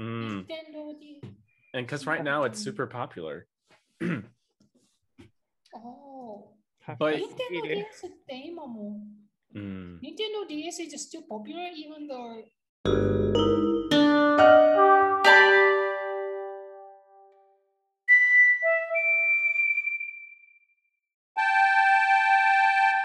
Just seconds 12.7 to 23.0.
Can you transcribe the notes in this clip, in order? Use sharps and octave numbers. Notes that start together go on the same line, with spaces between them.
G1 G#3 F#4 G#4
D#4 E4 A#4
D4
D#5 F#5 F6
G4
G4 D5 A5 B5
B6
E5
D7
G5 A5